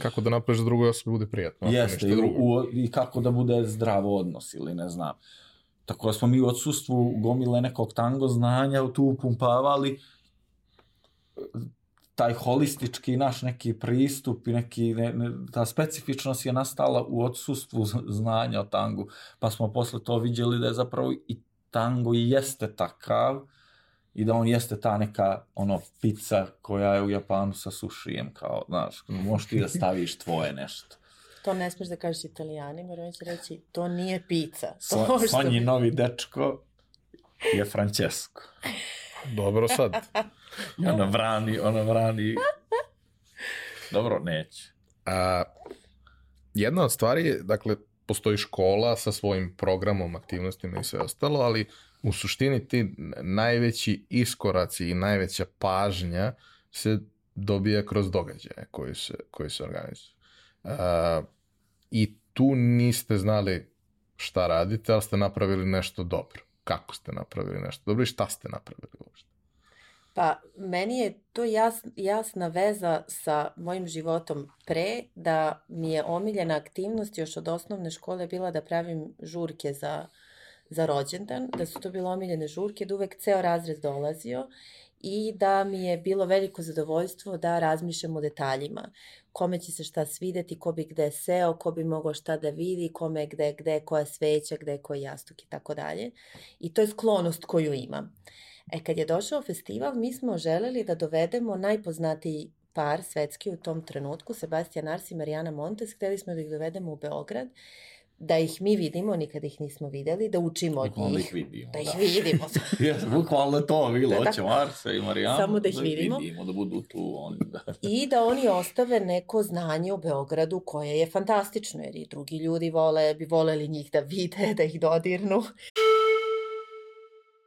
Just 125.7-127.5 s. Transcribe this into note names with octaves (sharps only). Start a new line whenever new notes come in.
A4